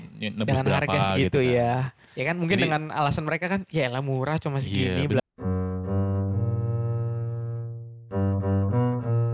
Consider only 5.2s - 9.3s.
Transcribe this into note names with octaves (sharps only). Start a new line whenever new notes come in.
F#2
G2
A#2
G2
G2
B2
A#2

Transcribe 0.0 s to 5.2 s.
nebus dengan berapa harga segitu gitu kan. ya. Ya kan mungkin Jadi- dengan alasan mereka kan, ya lah murah cuma segini, Iya, bla